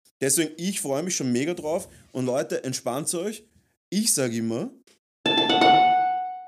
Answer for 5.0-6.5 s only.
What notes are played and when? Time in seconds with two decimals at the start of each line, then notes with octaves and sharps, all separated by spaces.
5.26 A5
5.38 A5
5.49 F#5
5.61 F#5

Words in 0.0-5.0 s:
Deswegen, ich freue mich schon mega drauf. Und Leute, entspannt euch. Ich sage immer,